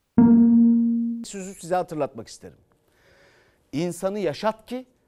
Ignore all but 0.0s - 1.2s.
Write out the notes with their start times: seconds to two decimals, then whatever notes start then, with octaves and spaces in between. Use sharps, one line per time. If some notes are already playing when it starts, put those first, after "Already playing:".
0.18 A#3